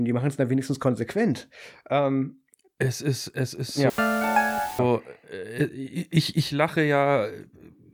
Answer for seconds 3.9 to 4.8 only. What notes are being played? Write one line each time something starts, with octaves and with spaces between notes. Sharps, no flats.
A3 D5 F5 F6
F#5 A5
G#5